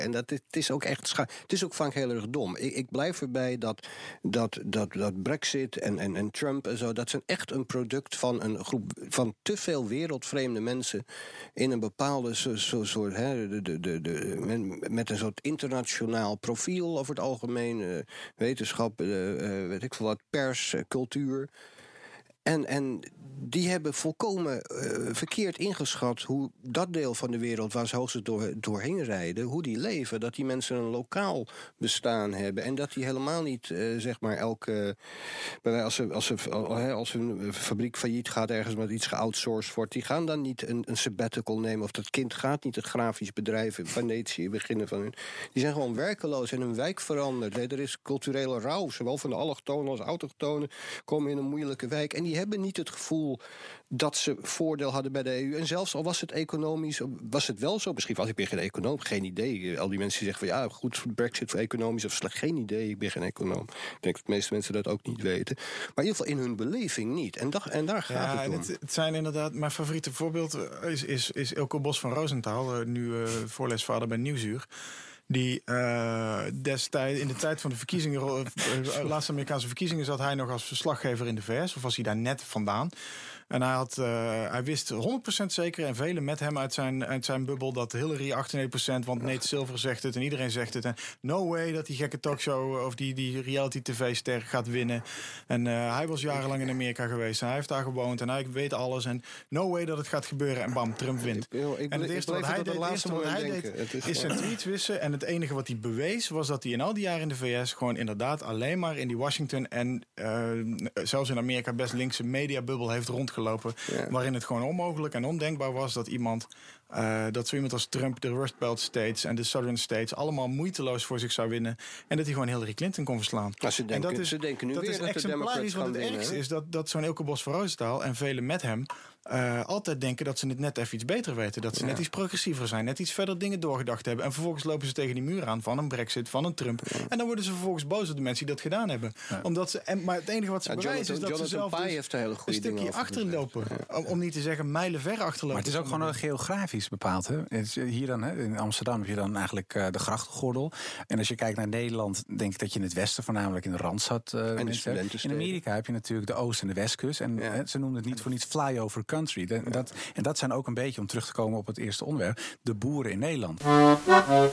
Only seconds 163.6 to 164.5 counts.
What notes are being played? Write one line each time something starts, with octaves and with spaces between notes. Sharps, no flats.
D3
G3 F#4
C#3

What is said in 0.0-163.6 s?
En dat het is ook echt scha Het is ook vaak heel erg dom. Ik, ik blijf erbij dat, dat, dat, dat Brexit en, en, en Trump en zo, dat zijn echt een product van een groep van te veel wereldvreemde mensen in een bepaalde soort, hè, de, de, de, de, met een soort internationaal profiel over het algemeen, uh, wetenschap, uh, uh, weet ik veel wat, pers, cultuur. En, en die hebben volkomen uh, verkeerd ingeschat hoe dat deel van de wereld waar ze hoogstens door, doorheen rijden, hoe die leven. Dat die mensen een lokaal bestaan hebben. En dat die helemaal niet, uh, zeg maar, elke. Uh, als, ze, als, ze, als een fabriek failliet gaat, ergens met iets geoutsourced wordt, die gaan dan niet een, een sabbatical nemen. Of dat kind gaat niet het grafisch bedrijf in Venetië beginnen van hun. Die zijn gewoon werkeloos en hun wijk veranderd. Er is culturele rouw, zowel van de allochtonen als autochtonen komen in een moeilijke wijk. En die hebben niet het gevoel dat ze voordeel hadden bij de EU. En zelfs al was het economisch, was het wel zo. Misschien was ik ben geen econoom, geen idee. Al die mensen die zeggen van ja, goed, Brexit voor economisch of slecht, geen idee. Ik ben geen econoom. Ik denk dat de meeste mensen dat ook niet weten. Maar in ieder geval in hun beleving niet. En, dag, en daar gaat het om. Het, het, zijn inderdaad, mijn favoriete voorbeeld is, is, is Elko Bos van Roosentaal, nu uh, voorlesvader bij Nieuwsuur Die uh, destijds, in de tijd van de verkiezingen, uh, laatste Amerikaanse verkiezingen, zat hij nog als verslaggever in de VS. Of was hij daar net vandaan? En hij, had, uh, hij wist 100% zeker, en velen met hem uit zijn, uit zijn bubbel, dat Hillary 98%, want Nate Silver zegt het en iedereen zegt het. En no way dat die gekke talkshow of die, die reality tv-ster gaat winnen. En uh, hij was jarenlang in Amerika geweest en hij heeft daar gewoond en hij weet alles. En no way dat het gaat gebeuren en bam, Trump wint. Ik, ik, en het eerste wat hij deed, wat hij deed is, zijn tweets wissen. En het enige wat hij bewees was dat hij in al die jaren in de VS gewoon inderdaad alleen maar in die Washington en uh, zelfs in Amerika best linkse mediabubbel heeft rondgelopen gelopen. Waarin het gewoon onmogelijk en ondenkbaar was dat iemand, uh, dat zo iemand als Trump de Rust Belt States en de Southern States allemaal moeiteloos voor zich zou winnen. En dat hij gewoon Hillary Clinton kon verslaan. Nou, ze denken, en dat is, ze denken nu dat weer is dat exemplarisch, want het ergste is dat, dat zo'n Ilke Bos van en velen met hem uh, altijd denken dat ze het net even iets beter weten. Dat ze net iets progressiever zijn, net iets verder dingen doorgedacht hebben. En vervolgens lopen ze tegen die muur aan van een brexit, van een Trump. En dan worden ze vervolgens boos op de mensen die dat gedaan hebben. Omdat ze, en, maar het enige wat ze Ja, bewijzen is dat Jonathan ze zelf dus heeft er hele een goede stukje achterlopen. Om, om niet te zeggen mijlenver achterlopen. Maar het is ook gewoon een geografisch bepaald. Hè? Het is Hier dan, hè, in Amsterdam heb je dan eigenlijk uh, de grachtgordel. En als je kijkt naar Nederland, denk ik dat je in het westen voornamelijk in de Randstad uh, de mensen hebt. In. Amerika heb je natuurlijk de oost- en de westkust. En Ja. hè, ze noemen het niet voor niets flyover country. De- dat, en dat zijn ook een beetje, om terug te komen op het eerste onderwerp, de boeren in Nederland.